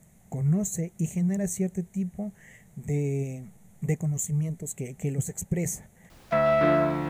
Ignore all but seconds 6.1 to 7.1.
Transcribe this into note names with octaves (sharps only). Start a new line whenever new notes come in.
D2 E5
D3 F3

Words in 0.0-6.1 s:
conoce y genera cierto tipo de, de conocimientos que, que los expresa,